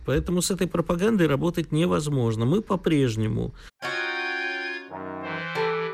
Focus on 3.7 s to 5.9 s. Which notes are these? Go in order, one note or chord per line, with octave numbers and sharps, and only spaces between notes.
C#4 D#4 F4 F#4 G5 G#6
F#2 D#3
E3 C5
G3 A4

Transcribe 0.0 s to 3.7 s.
Поэтому с этой пропагандой работать невозможно. Мы по-прежнему,